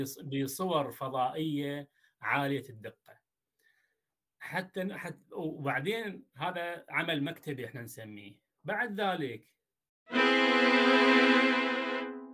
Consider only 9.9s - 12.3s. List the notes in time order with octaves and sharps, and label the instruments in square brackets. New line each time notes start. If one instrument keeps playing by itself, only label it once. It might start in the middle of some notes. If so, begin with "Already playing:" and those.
[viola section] B3 C4 E4 G#4 B4 C5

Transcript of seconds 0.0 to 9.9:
بصور فضائية عالية الدقة. حتى حتى وبعدين هذا عمل مكتبي إحنا نسميه. بعد ذلك